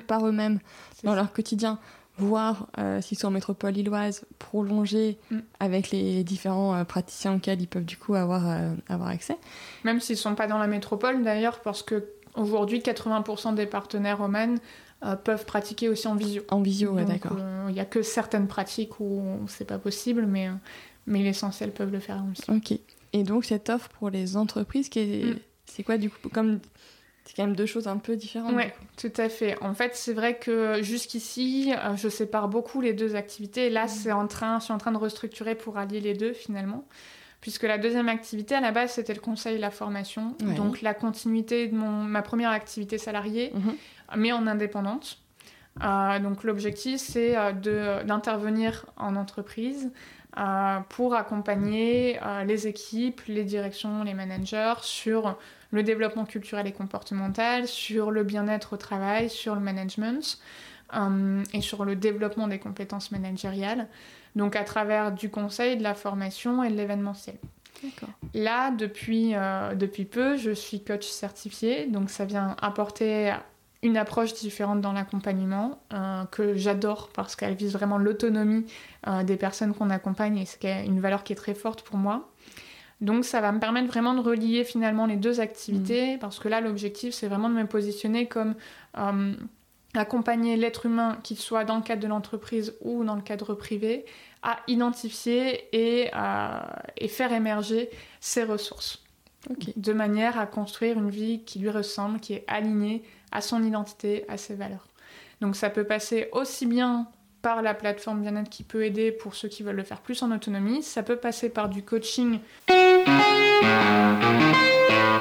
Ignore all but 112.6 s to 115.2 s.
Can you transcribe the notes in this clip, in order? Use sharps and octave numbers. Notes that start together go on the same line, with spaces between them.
F#4
C#3
G#4
A2
G#2
A#2
D#3
C5
A2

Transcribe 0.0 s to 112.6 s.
par eux-mêmes dans leur quotidien, voir euh, s'ils sont en métropole lilloise, prolonger mm. avec les différents euh, praticiens auxquels ils peuvent du coup avoir, euh, avoir accès. Même s'ils ne sont pas dans la métropole d'ailleurs, parce que aujourd'hui 80% des partenaires Oman euh, peuvent pratiquer aussi en visio. En visio, ouais, d'accord. Il n'y a que certaines pratiques où c'est pas possible, mais, mais l'essentiel peuvent le faire en visio. Ok. Et donc cette offre pour les entreprises, mm. c'est quoi du coup comme c'est quand même deux choses un peu différentes. Oui, tout à fait. En fait, c'est vrai que jusqu'ici, euh, je sépare beaucoup les deux activités. Là, mm. c'est en train, je suis en train de restructurer pour allier les deux finalement puisque la deuxième activité à la base c'était le conseil et la formation, donc la continuité de mon, ma première activité salariée, mhm. mais en indépendante. Euh, donc l'objectif c'est euh, d'intervenir en entreprise euh, pour accompagner les équipes, les directions, les managers sur le développement culturel et comportemental, sur le bien-être au travail, sur le management. Euh, et sur le développement des compétences managériales, donc à travers du conseil, de la formation et de l'événementiel. Là, depuis, euh, depuis peu, je suis coach certifié, donc ça vient apporter une approche différente dans l'accompagnement euh, que j'adore parce qu'elle vise vraiment l'autonomie des personnes qu'on accompagne et c'est une valeur qui est très forte pour moi. Donc ça va me permettre vraiment de relier finalement les deux activités mmh. parce que là l'objectif c'est vraiment de me positionner comme accompagner l'être humain, qu'il soit dans le cadre de l'entreprise ou dans le cadre privé, à identifier et, à, et faire émerger ses ressources. De manière à construire une vie qui lui ressemble, qui est alignée à son identité, à ses valeurs. Donc ça peut passer aussi bien par la plateforme bien-être qui peut aider pour ceux qui veulent le faire plus en autonomie, ça peut passer par du coaching